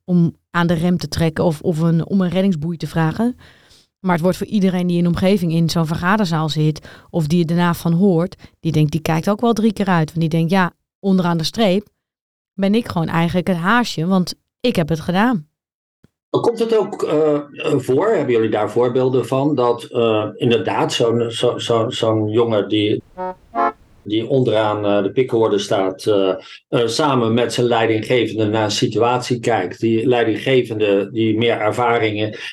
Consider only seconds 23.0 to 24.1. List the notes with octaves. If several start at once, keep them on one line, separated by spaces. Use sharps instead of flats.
F#3
A#3 C#4 F4 A4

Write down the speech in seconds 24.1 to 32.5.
die onderaan de pikkenorde staat, samen met zijn leidinggevende naar een situatie kijkt, die leidinggevende die meer ervaringen